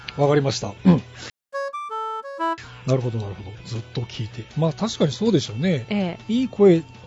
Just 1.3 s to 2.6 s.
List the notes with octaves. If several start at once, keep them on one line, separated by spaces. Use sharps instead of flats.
C#5
D6
A4
C#5
E4